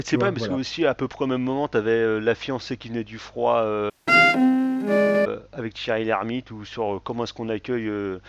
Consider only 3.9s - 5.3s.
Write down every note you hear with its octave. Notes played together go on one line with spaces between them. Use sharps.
F5
C4
G#3 D5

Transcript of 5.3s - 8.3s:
avec Thierry Lhermitte ou sur comment est-ce qu'on accueille